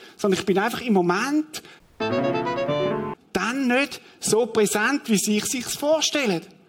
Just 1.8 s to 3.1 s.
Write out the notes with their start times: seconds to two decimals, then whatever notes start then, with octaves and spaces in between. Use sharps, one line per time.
2.00 A2 A4
2.10 B2 C#5
2.18 C#3
2.23 F3 C#5
2.34 A4
2.46 B4
2.57 C#5
2.68 D3 D5
2.79 F#3
2.85 G#3
2.90 A3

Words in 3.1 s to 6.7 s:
dann nicht so präsent, wie sie sich vorstellen.